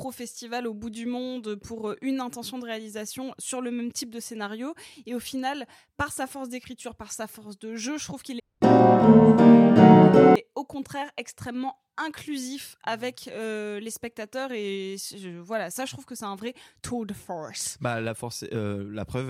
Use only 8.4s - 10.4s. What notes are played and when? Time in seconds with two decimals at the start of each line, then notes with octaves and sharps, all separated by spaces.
8.62 A#2 G3 C4 D#4 F#4
9.00 D#2 D#3 A3
9.38 D#3 G3 A#3 D#4 G4
9.76 D#2 D#3 F#3 A3 D#4
10.13 D3 F#3 C4 F#4 A4